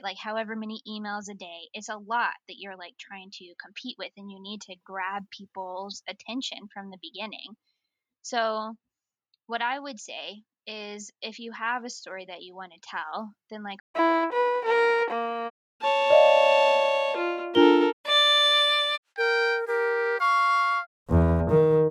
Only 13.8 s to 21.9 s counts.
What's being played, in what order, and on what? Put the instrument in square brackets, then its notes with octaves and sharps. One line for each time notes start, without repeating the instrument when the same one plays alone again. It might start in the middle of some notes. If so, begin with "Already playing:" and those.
[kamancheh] E4
B4
A#4
A#3
[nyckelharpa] C#5 A5
[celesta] D5 D#5 F5
[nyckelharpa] F4
[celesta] D4 F4 G7 [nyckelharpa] A4 A#4
[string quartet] D5
[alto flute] A#4 [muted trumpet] G5
[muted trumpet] G4 [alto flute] A#4
[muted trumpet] F5 [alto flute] C#6
[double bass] E2
D#3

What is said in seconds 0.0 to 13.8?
like however many emails a day it's a lot that you're like trying to compete with and you need to grab people's attention from the beginning so what i would say is if you have a story that you want to tell then like